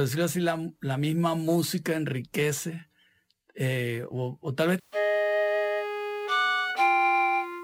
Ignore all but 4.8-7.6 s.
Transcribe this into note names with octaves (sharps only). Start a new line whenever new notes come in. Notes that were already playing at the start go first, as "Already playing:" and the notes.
G#4 D#5
F#5 D6
F4 G5